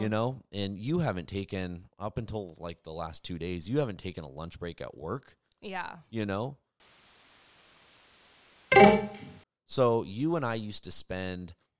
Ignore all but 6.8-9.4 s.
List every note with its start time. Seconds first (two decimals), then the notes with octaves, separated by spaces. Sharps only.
8.72 C5
8.76 G4
8.80 G#3
8.84 A4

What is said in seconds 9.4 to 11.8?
So you and I used to spend